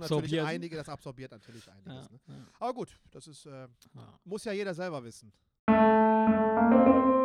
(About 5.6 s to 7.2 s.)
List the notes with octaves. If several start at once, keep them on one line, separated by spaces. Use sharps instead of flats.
A3
A3
A#3
C4
C4